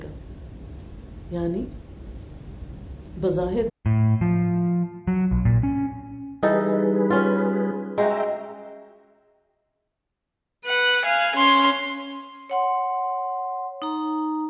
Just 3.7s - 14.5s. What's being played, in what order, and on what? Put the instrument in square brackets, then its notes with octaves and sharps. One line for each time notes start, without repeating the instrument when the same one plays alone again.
[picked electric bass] A2
F3
F#3
B1
A#2
C#4
[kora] E3 D#4 A4 [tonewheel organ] G3 G#4 B4
[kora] C#4 F4
[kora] G#3 F#4 [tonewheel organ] E5 G5 A#5
[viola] B4 F#5
F5 G#5
[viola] C#4 [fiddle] C6
[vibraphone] C#5 F#5 C6
D#4 A#5